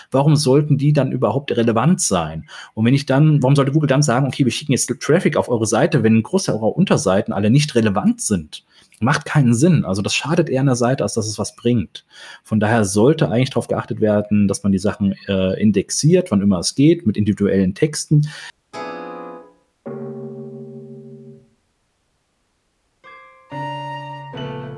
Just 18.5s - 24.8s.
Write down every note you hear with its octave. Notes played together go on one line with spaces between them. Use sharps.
F3 B3 C4 D4 E4 G#4
C#3 A3 A#3 G4 C#5
C5 D6 G#6
C#3 D4 A#5
A#1 C#3 A3 B3 B4 F#7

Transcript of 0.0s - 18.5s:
Warum sollten die dann überhaupt relevant sein? Und wenn ich dann, warum sollte Google dann sagen, okay, wir schicken jetzt Traffic auf eure Seite, wenn ein Großteil eurer Unterseiten alle nicht relevant sind? Macht keinen Sinn. Also das schadet eher einer Seite, als dass es was bringt. Von daher sollte eigentlich darauf geachtet werden, dass man die Sachen äh, indexiert, wann immer es geht, mit individuellen Texten.